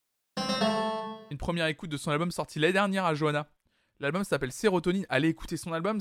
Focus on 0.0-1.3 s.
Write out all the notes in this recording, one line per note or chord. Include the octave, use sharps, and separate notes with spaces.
C4
C4
A3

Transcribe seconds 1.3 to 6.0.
une première écoute de son album sorti l'année dernière à Johanna. L'album s'appelle Sérotonine. Allez écouter son album,